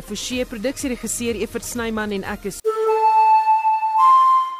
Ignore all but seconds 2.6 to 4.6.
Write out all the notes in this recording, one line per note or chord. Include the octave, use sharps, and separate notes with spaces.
A4
A5
C6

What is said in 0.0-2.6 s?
Forsie, produksieregisseur Evert Snyman en ek is